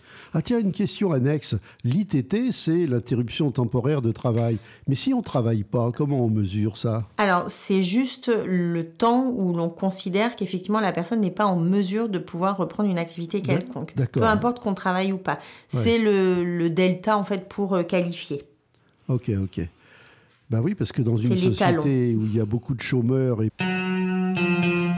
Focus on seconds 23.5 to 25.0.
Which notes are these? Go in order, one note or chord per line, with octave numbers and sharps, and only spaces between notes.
F#3
F3
F3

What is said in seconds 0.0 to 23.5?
Ah tiens, une question annexe. L'ITT, c'est l'interruption temporaire de travail. Mais si on ne travaille pas, comment on mesure ça? Alors, c'est juste le temps où l'on considère qu'effectivement la personne n'est pas en mesure de pouvoir reprendre une activité quelconque. Peu importe qu'on travaille ou pas. C'est le, delta, en fait, pour euh, qualifier. Ok, ok. Bah oui, parce que dans une société où il y a beaucoup de chômeurs et